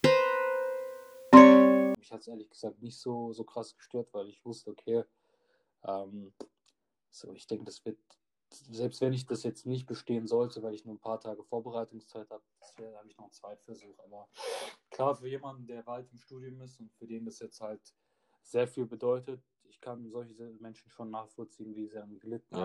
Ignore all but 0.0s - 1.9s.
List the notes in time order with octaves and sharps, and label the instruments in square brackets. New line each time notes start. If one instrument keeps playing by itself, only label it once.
[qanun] B4 C5 A#5
[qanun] G3 C#5 [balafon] C4 C6